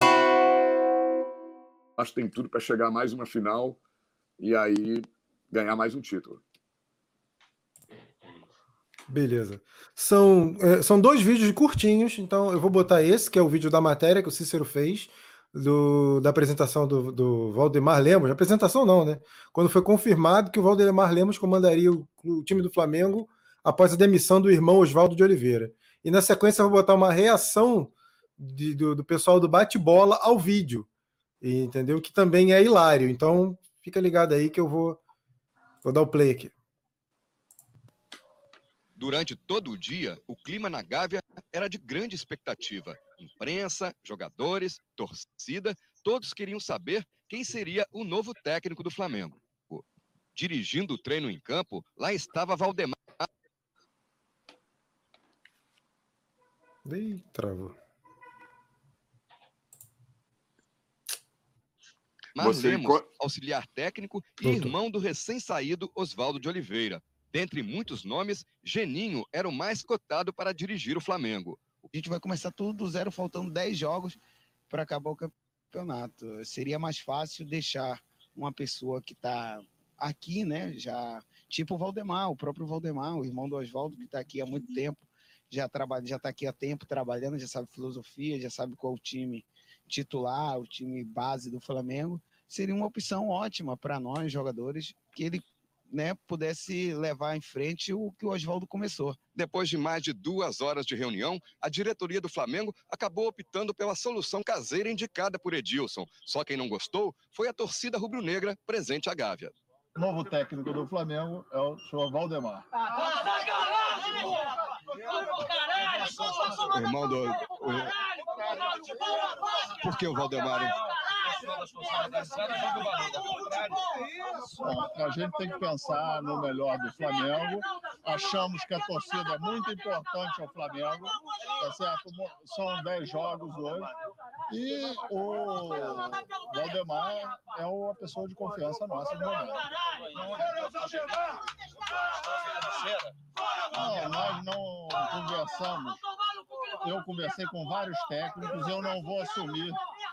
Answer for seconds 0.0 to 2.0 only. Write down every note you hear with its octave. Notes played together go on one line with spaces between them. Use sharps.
C4 E4 F#4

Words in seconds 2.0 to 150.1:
acho que tem tudo para chegar mais uma final e aí ganhar mais um título. Beleza. São, é, são dois vídeos curtinhos, então eu vou botar esse, que é o vídeo da matéria que o Cícero fez, do, da apresentação do, do Valdemar Lemos. Apresentação não, né? Quando foi confirmado que o Valdemar Lemos comandaria o, o time do Flamengo após a demissão do irmão Oswaldo de Oliveira. E na sequência eu vou botar uma reação de, do, do pessoal do bate-bola ao vídeo entendeu? Que também é hilário. Então, fica ligado aí que eu vou, vou dar o play aqui. Durante todo o dia, o clima na Gávea era de grande expectativa. Imprensa, jogadores, torcida, todos queriam saber quem seria o novo técnico do Flamengo. Dirigindo o treino em campo, lá estava Valdemar. Ih, travou. Marlemos, auxiliar técnico e irmão do recém-saído Oswaldo de Oliveira. Dentre muitos nomes, Geninho era o mais cotado para dirigir o Flamengo. A gente vai começar tudo do zero, faltando 10 jogos para acabar o campeonato. Seria mais fácil deixar uma pessoa que está aqui, né? Já tipo o Valdemar, o próprio Valdemar, o irmão do Oswaldo, que está aqui há muito tempo, já trabalha, já está aqui há tempo trabalhando, já sabe filosofia, já sabe qual o time titular, o time base do Flamengo seria uma opção ótima para nós, jogadores, que ele né, pudesse levar em frente o que o Oswaldo começou. Depois de mais de duas horas de reunião, a diretoria do Flamengo acabou optando pela solução caseira indicada por Edilson. Só quem não gostou foi a torcida rubro-negra presente à Gávea. Novo técnico do Flamengo é o senhor Valdemar. Irmão do. Por que o Valdemar? A gente tem que pensar no melhor do Flamengo. Achamos que a torcida é muito importante ao Flamengo. Tá certo? São 10 jogos hoje. E o Valdemar é uma pessoa de confiança nossa no momento. Não, nós não conversamos. Eu conversei com vários técnicos, eu não vou assumir